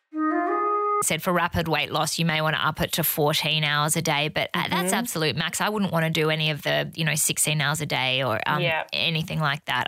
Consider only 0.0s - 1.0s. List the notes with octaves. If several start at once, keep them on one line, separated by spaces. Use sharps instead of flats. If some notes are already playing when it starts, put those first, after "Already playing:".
D#4
F4
G#4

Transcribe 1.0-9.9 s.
said for rapid weight loss, you may want to up it to fourteen hours a day. But mm-hmm. that's absolute max. I wouldn't want to do any of the, you know, sixteen hours a day or um, yeah. anything like that.